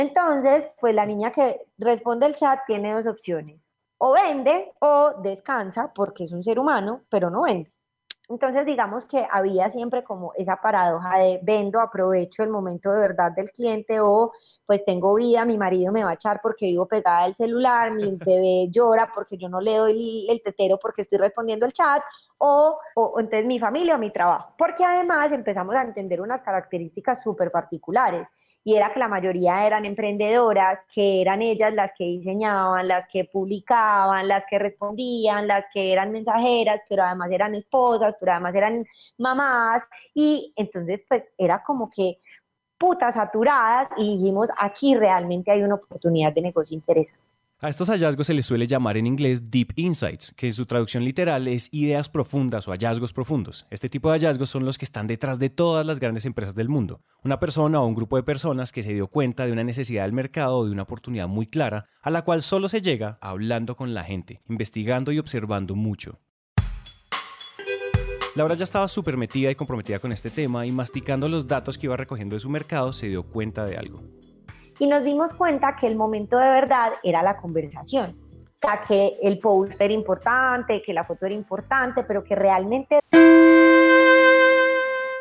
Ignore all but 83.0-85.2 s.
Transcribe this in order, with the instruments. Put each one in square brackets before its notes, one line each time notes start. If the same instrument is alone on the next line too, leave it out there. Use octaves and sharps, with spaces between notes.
[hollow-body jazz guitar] E4 [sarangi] C5